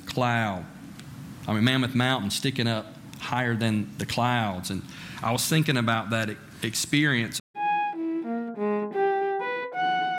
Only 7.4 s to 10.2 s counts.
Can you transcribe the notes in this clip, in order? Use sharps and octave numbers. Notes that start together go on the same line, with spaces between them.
G#5
E4
A#3
G#3
G4
B4
F#5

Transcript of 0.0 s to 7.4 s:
cloud, I mean, mammoth mountain sticking up higher than the clouds. And I was thinking about that experience